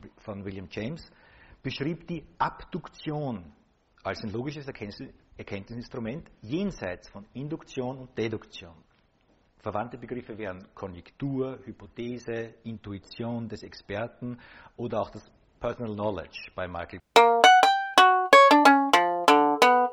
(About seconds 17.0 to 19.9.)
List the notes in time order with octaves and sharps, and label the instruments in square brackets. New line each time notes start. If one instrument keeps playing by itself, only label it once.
[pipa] A#3
F#5
G5
F#4
C#5
D4
C#4
F3
D3
B3